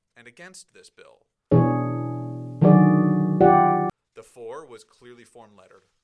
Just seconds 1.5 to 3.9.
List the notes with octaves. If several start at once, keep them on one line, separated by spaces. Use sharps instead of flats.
B2 E3 D4 G#4 C#5
D3 D#3 F#3 F#4 G#4 D5
F4 G4 D5 F#5